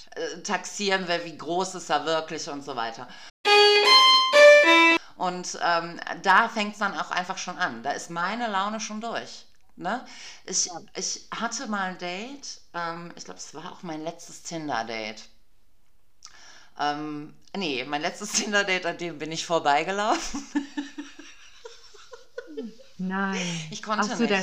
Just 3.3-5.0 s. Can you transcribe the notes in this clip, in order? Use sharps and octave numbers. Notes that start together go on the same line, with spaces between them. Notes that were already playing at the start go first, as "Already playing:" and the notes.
G#4
C6
D5
E4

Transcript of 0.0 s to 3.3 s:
äh, taxieren will, wie groß ist er wirklich und so weiter.